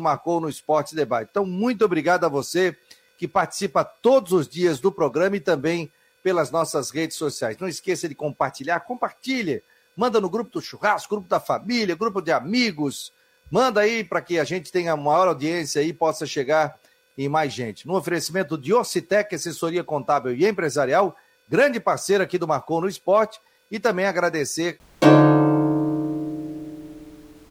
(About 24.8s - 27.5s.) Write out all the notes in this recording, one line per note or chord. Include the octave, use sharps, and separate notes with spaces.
D3 F3 D#4 C#5